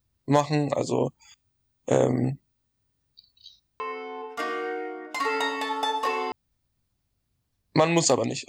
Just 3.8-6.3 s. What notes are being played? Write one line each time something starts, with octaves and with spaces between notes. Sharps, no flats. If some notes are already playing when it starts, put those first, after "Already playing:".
Already playing: C4 F#4 A4
A#3 D#4 F#4
C6
C#4 A4 A#5
A#5
A5
A5
C4 F#4 A4 C#5